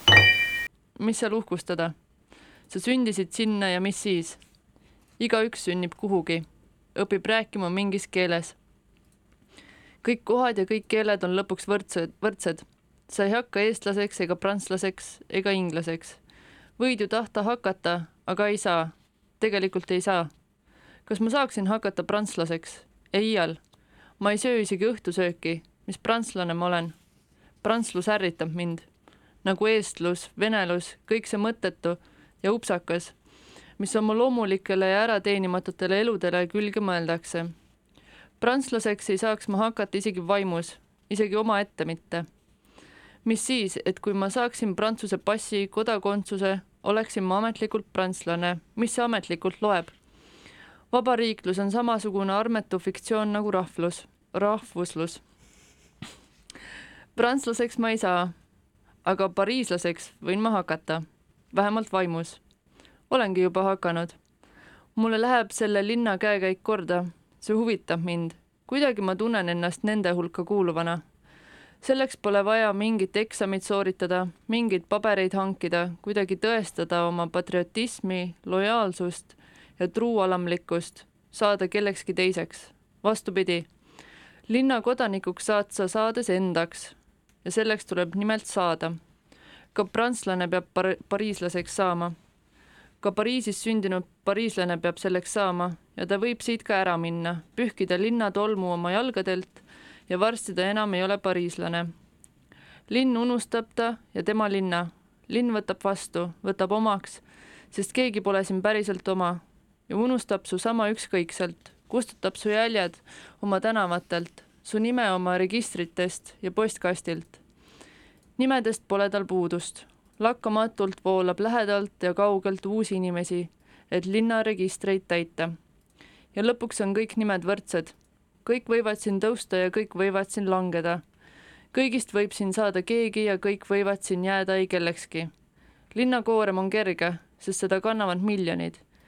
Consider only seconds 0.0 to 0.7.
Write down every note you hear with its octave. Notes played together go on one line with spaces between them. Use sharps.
A#6 D7 F#7